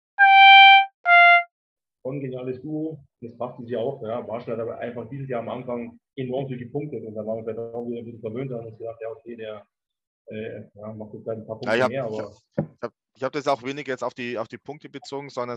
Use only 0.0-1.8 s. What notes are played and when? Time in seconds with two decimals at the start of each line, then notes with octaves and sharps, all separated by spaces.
0.21 G5
1.07 F5